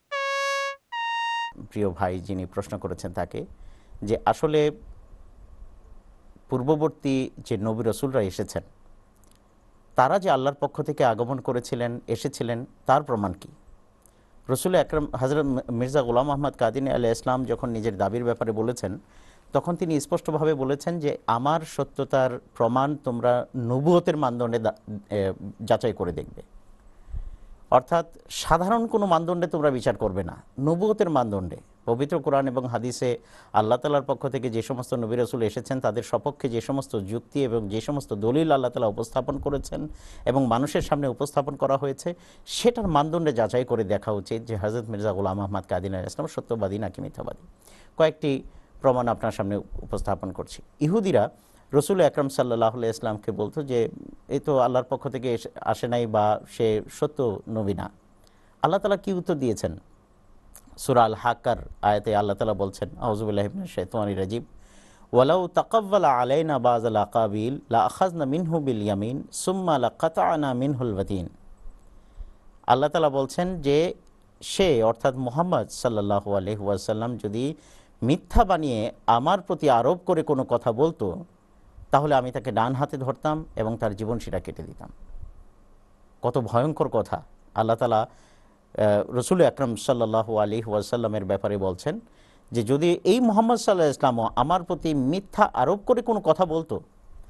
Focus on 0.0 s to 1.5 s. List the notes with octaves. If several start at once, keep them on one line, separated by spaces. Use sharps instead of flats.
C#5
A#5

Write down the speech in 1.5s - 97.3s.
প্রিয় ভাই যিনি প্রশ্ন করেছেন তাকে যে আসলে পূর্ববর্তী যে নবী রসুলরা এসেছেন তারা যে আল্লাহর পক্ষ থেকে আগমন করেছিলেন এসেছিলেন তার প্রমাণ কি? রসুল আকরম হজরত মির্জা গুলাম আহমদ কাদিন আলাহ ইসলাম যখন নিজের দাবির ব্যাপারে বলেছেন, তখন তিনি স্পষ্টভাবে বলেছেন যে, আমার সত্যতার প্রমাণ তোমরা নবুয়তের মানদণ্ডে যাচাই করে দেখবে। অর্থাৎ সাধারণ কোনো মানদণ্ডে তোমরা বিচার করবে না, নবুয়তের মানদণ্ডে। পবিত্র কোরআন এবং হাদিসে আল্লাহ তালার পক্ষ থেকে যে সমস্ত নবী রসুল এসেছেন, তাদের সপক্ষে যে সমস্ত যুক্তি এবং যে সমস্ত দলিল আল্লাহ তালা উপস্থাপন করেছেন এবং মানুষের সামনে উপস্থাপন করা হয়েছে, সেটার মানদণ্ডে যাচাই করে দেখা উচিত যে হজরত মির্জা গোলাম আহমদ কাদিন ইসলাম সত্যবাদী নাকি মিথ্যাবাদী। কয়েকটি প্রমাণ আপনার সামনে উপস্থাপন করছি। ইহুদিরা রসুল আকরম সাল্লাহ ইসলামকে বলতো যে এই তো আল্লাহর পক্ষ থেকে আসে নাই বা সে সত্য নবী না। আল্লাহ তালা কি উত্তর দিয়েছেন? সুরা আল হাক্কার আয়াতে আল্লাহ তালা বলছেন আউজুবুল্লাহ শেতওয়ানি রাজিব ওয়ালাউ তাকাব্বালা আলাইনা বাজ আল আকাবিল লা আখাজনা মিনহু বিল ইয়ামিন সুম্মা লা কাতাআনা মিনহুল ওয়াতিন আল্লাহ তালা বলছেন যে, সে অর্থাৎ মোহাম্মদ সাল্লাহু আলহি ওয়াসাল্লাম যদি মিথ্যা বানিয়ে আমার প্রতি আরোপ করে কোনো কথা বলতো, তাহলে আমি তাকে ডান হাতে ধরতাম এবং তার জীবন সেটা কেটে দিতাম। কত ভয়ঙ্কর কথা। আল্লাহ তালা রসুল আকরম সাল্লাহ আলী ওয়াসাল্লামের ব্যাপারে বলছেন যে যদি এই মোহাম্মদ সাল্লাহ ইসলামও আমার প্রতি মিথ্যা আরোপ করে কোনো কথা বলতো,